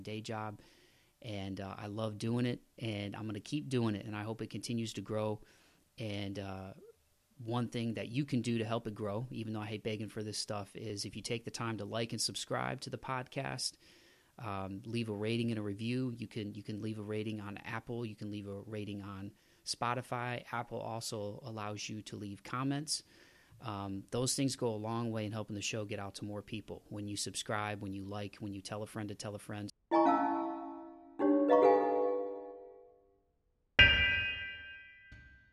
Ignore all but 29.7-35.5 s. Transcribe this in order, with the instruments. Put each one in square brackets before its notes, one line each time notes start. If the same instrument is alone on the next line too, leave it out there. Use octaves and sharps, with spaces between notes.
[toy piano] E4 D#5 G#5 A#5 C#6
C#4 F5 A5 E6
D4 D#4 G4 C#5
B4 D#5 F5 A#5 C#6
G4 A4 B4 F5 G#5
[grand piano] G6 B6 D7 D#7 F7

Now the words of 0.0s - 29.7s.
day job and uh, I love doing it, and I'm going to keep doing it, and I hope it continues to grow. And uh, one thing that you can do to help it grow, even though I hate begging for this stuff, is if you take the time to like and subscribe to the podcast, um, leave a rating and a review. You can you can leave a rating on Apple. You can leave a rating on Spotify. Apple also allows you to leave comments. Um, those things go a long way in helping the show get out to more people. When you subscribe, when you like, when you tell a friend to tell a friend.